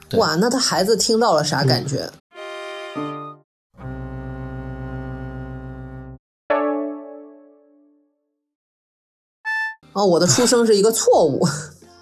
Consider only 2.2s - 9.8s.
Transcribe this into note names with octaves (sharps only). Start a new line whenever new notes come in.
F4 G4 D#5
D3 D#6
B1 C3
D4 A4 C#5 D5 E5 G#5
A5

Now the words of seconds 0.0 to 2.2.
哇，那他孩子听到了啥感觉？